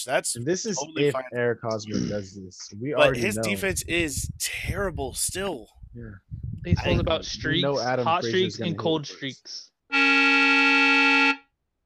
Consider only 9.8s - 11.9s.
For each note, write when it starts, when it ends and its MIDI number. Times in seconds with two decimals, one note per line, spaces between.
9.92 11.30 61
9.92 11.30 70
9.92 11.30 81